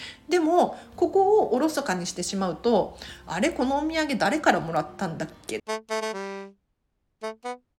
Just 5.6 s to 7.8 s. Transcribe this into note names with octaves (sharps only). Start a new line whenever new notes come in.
A3
A3
A3
G3
A3
B3